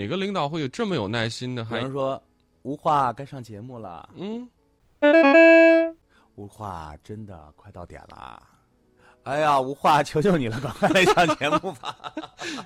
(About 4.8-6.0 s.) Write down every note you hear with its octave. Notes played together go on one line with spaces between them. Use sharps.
D4
E4
C#4
E4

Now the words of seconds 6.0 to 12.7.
吴话真的快到点了。哎呀，无话，求求你了，赶快来上节目吧。